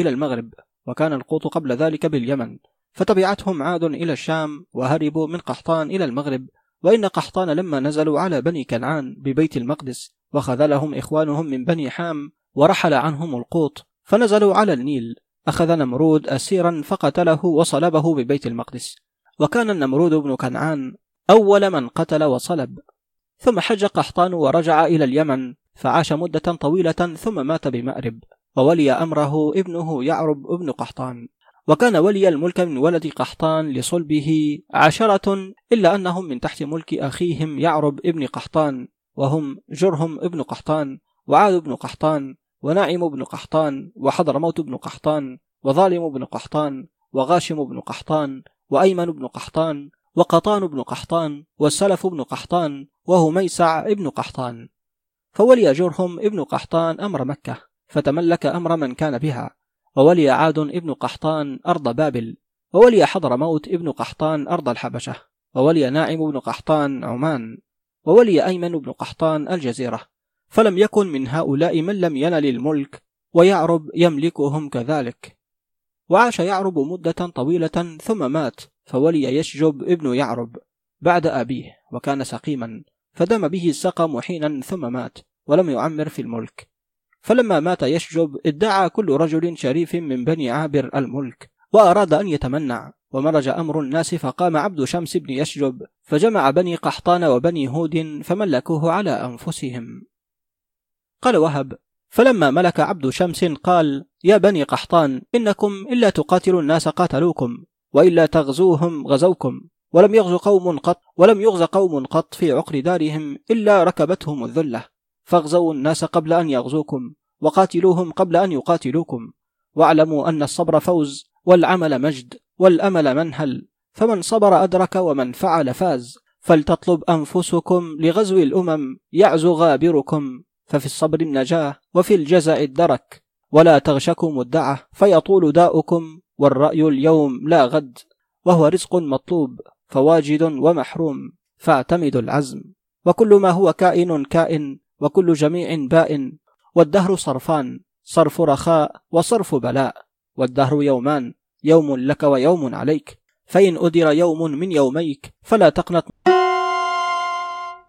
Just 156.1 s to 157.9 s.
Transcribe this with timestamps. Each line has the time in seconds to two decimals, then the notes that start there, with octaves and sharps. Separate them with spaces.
156.26 F#4 F5 C6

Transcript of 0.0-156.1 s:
إلى المغرب وكان القوط قبل ذلك باليمن. فتبعتهم عاد إلى الشام وهربوا من قحطان إلى المغرب وإن قحطان لما نزلوا على بني كنعان ببيت المقدس وخذلهم إخوانهم من بني حام ورحل عنهم القوط فنزلوا على النيل. أخذ نمرود أسيرا فقتله وصلبه ببيت المقدس. وكان النمرود بن كنعان أول من قتل وصلب. ثم حج قحطان ورجع إلى اليمن فعاش مدة طويلة ثم مات بمأرب. وولي أمره ابنه يعرب ابن قحطان. وكان ولي الملك من ولد قحطان لصلبه عشرة إلا أنهم من تحت ملك أخيهم يعرب ابن قحطان. وهم جرهم ابن قحطان وعاد بن قحطان. وناعم بن قحطان وحضرموت بن قحطان وظالم بن قحطان وغاشم بن قحطان وأيمن بن قحطان وقطان بن قحطان والسلف بن قحطان وهميسع ابن قحطان. فولي جرهم ابن قحطان أمر مكة فتملك أمر من كان بها وولي عاد ابن قحطان أرض بابل وولي حضرموت ابن قحطان أرض الحبشة وولي ناعم بن قحطان عمان وولي أيمن بن قحطان الجزيرة. فلم يكن من هؤلاء من لم ينل الملك ويعرب يملكهم كذلك. وعاش يعرب مدة طويلة ثم مات فولي يشجب ابن يعرب بعد أبيه وكان سقيما فدم به السقم حينا ثم مات ولم يعمر في الملك. فلما مات يشجب ادعى كل رجل شريف من بني عابر الملك وأراد أن يتمنع ومرج أمر الناس فقام عبد شمس بن يشجب فجمع بني قحطان وبني هود فملكوه على أنفسهم. قال وهب فلما ملك عبد شمس قال يا بني قحطان إنكم إلا تقاتلوا الناس قاتلوكم وإلا تغزوهم غزوكم ولم يغز قوم قط ولم يغز قوم قط في عقر دارهم إلا ركبتهم الذلة فاغزوا الناس قبل أن يغزوكم وقاتلوهم قبل أن يقاتلوكم واعلموا أن الصبر فوز والعمل مجد والأمل منهل فمن صبر أدرك ومن فعل فاز فلتطلب أنفسكم لغزو الأمم يعزو غابركم ففي الصبر النجاة وفي الجزع الدرك ولا تغشكم الدعة فيطول داؤكم والرأي اليوم لا غد وهو رزق مطلوب فواجد ومحروم فاعتمد العزم. وكل ما هو كائن كائن وكل جميع بائن والدهر صرفان صرف رخاء وصرف بلاء. والدهر يومان يوم لك ويوم عليك فإن أدر يوم من يوميك فلا تقنط